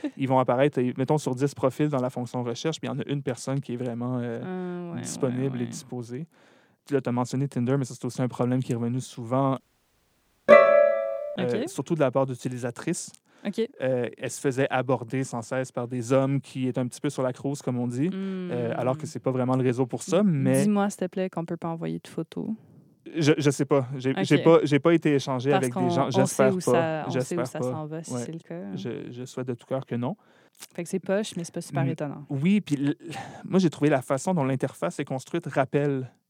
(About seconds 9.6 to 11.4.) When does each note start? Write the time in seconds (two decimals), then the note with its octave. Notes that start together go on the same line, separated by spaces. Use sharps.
10.49 C#5 D5 E5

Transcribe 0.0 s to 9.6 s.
ils vont apparaître, euh, mettons, sur 10 profils dans la fonction recherche, puis il y en a une personne qui est vraiment euh, Ah, ouais, disponible ouais, et disposée. Là, tu as mentionné Tinder, mais ça, c'est aussi un problème qui est revenu souvent,